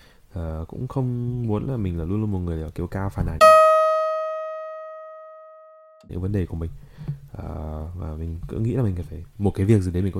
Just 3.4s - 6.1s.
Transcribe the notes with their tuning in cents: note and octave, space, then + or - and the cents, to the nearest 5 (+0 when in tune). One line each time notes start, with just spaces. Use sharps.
D#5 +25